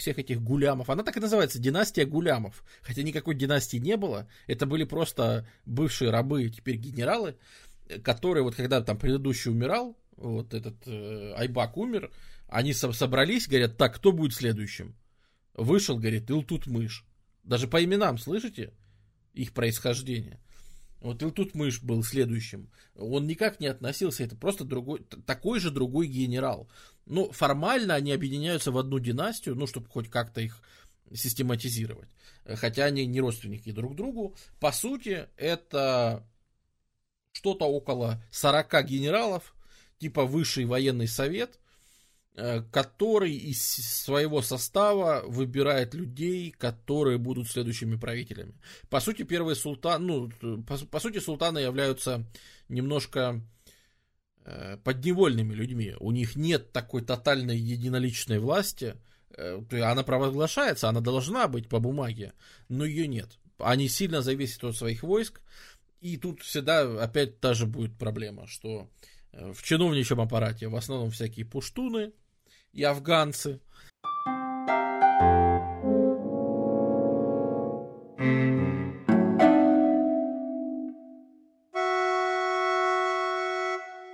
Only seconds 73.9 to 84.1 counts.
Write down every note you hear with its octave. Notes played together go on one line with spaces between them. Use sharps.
D6
C4
G4 E5 F5 A#5 F6
G5 F#6
F2
G#3 A3 C4
D2 A2 C3 E3 A#3 C#4
C3 A3
F#2
F#2 A2
C4 D4 D#4 D5 E5 F#5
F#4 E5 C#6